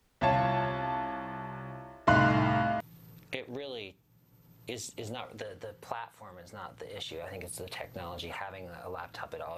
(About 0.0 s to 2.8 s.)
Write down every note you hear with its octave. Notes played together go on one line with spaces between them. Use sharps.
C2 F4 C#5 A5
C2 A2 D#4 F5 C6 F#6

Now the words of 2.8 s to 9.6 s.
it really is is not the the platform is not the issue. I think it's the technology having a laptop at all.